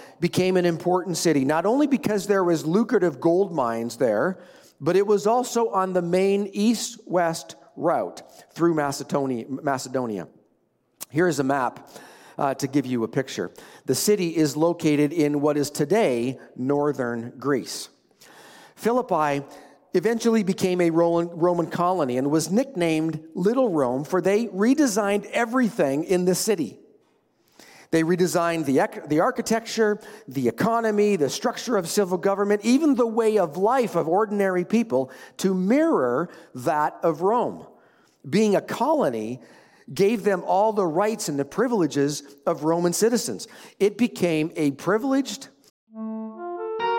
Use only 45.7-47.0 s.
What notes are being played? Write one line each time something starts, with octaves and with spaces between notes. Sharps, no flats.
A3
F4
A4
F#4 A#4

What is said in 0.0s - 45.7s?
became an important city, not only because there was lucrative gold mines there, but it was also on the main east-west route through Macedonia. Here is a map uh, to give you a picture. The city is located in what is today northern Greece. Philippi eventually became a Roman colony and was nicknamed Little Rome, for they redesigned everything in the city. They redesigned the, the architecture, the economy, the structure of civil government, even the way of life of ordinary people to mirror that of Rome. Being a colony, gave them all the rights and the privileges of Roman citizens. It became a privileged